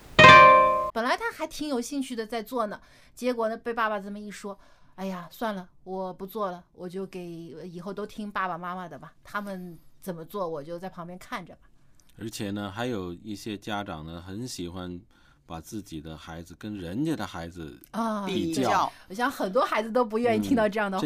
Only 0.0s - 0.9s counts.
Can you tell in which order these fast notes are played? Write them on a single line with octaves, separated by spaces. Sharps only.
D#5 C5 D5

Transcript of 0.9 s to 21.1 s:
本来他还挺有兴趣的在做呢，结果呢被爸爸这么一说。哎呀，算了，我不做了，我就给以后都听爸爸妈妈的吧，他们怎么做，我就在旁边看着吧。而且呢，还有一些家长呢，很喜欢把自己的孩子跟人家的孩子啊比较。我想很多孩子都不愿意听到这样的话。